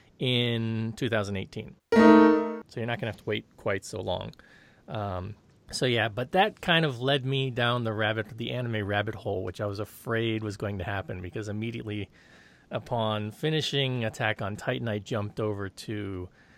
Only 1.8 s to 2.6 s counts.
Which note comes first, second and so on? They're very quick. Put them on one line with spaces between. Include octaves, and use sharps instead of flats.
A#4 A3 D#4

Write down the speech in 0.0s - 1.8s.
in 2018.